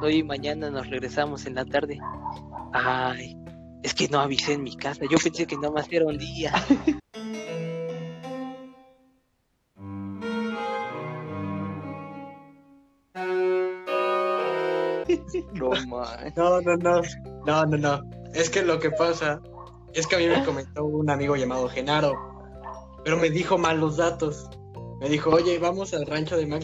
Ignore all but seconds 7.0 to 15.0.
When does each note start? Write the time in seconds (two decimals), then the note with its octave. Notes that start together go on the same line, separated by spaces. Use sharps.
7.14 A3
7.34 D#4
7.47 E3
7.89 E2
8.23 C4
9.77 G2
10.19 A3 A#4
10.55 G#4 C5
10.87 B2 D#3
11.26 G2 D#3
11.79 C#4
13.15 F#3
13.87 G3 B3 F#4 C#5 D#5
14.38 E3 E4 F#4 A#4 C5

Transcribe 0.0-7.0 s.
Hoy y mañana nos regresamos en la tarde. Ay, es que no avisé en mi casa. Yo pensé que no más era un día.